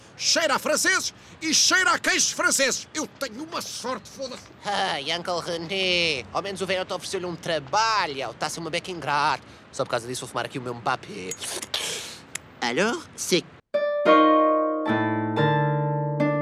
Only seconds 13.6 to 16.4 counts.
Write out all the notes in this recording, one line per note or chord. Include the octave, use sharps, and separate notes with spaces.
D5
D#4 F4 A#4 C5 D#5 C#6
A2 E4 A5
D3 A#4 A5
D4